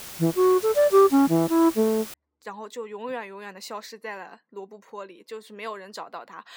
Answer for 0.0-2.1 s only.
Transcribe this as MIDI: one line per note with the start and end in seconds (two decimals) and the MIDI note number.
0.19 0.30 52
0.36 0.57 66
0.63 0.71 69
0.75 0.87 74
0.92 1.06 67
1.11 1.26 61
1.29 1.49 52
1.49 1.68 64
1.76 2.01 57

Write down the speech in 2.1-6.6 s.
然后就永远永远的消失在了罗布泊里，就是没有人找到他。